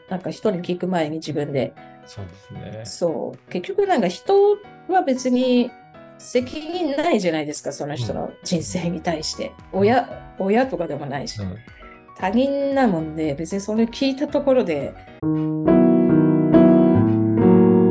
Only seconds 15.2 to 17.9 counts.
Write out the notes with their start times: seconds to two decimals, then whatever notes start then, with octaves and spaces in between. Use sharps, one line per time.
15.22 D#3
15.65 F#3 B3 E4
16.09 D#3
16.52 F#3 B3 E4
16.95 A2
17.37 F#3 A#3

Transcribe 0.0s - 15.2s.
なんか人に聞く前に自分で。そうですね。そう。結局なんか人は別に責任ないじゃないですか、その人の人生に対して。親、親とかでもないし。うん他人なもんで、別にそれ聞いたところで、